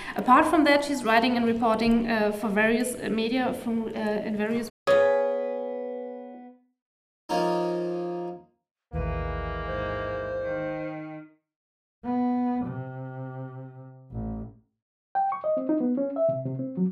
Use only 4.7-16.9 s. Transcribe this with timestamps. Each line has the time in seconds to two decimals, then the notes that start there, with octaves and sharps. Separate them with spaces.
4.87 B3 C#4 G#4 B4
7.29 F3 A#3 C#4 D#4
8.93 A1 D#2 E3 G#3 A#3 B4
9.66 G#2 C5
10.42 D#3
12.04 B3
12.64 C3
14.11 A1
15.15 G5
15.32 C#6
15.44 D#5
15.57 C4
15.69 D#4
15.80 B3
15.97 C#4
16.16 E5
16.29 C3
16.45 C3
16.59 C4
16.77 F#3